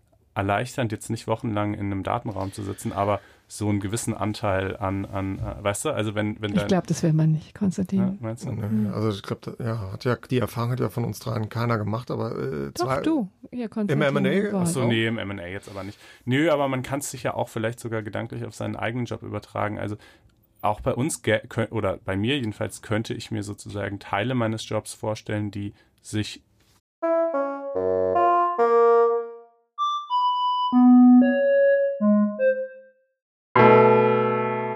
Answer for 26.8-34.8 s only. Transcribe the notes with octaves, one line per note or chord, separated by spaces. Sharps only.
E4
C#4
F#2
F4
A#3
D6
B5
B3
C#5
G#3
C5
B2 A3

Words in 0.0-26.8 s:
erleichternd, jetzt nicht wochenlang in einem Datenraum zu sitzen, aber so einen gewissen Anteil an, an äh, weißt du, also wenn, wenn Ich glaube, das will man nicht, Konstantin. Ja, meinst du? Mhm. Also ich glaube, ja, hat ja, die Erfahrung hat ja von uns dreien keiner gemacht, aber äh, Doch, zwei, du, ja, Konstantin. Im M&A? Achso, nee, im M&A jetzt aber nicht. Nö, aber man kann es sich ja auch vielleicht sogar gedanklich auf seinen eigenen Job übertragen. Also auch bei uns, oder bei mir jedenfalls, könnte ich mir sozusagen Teile meines Jobs vorstellen, die sich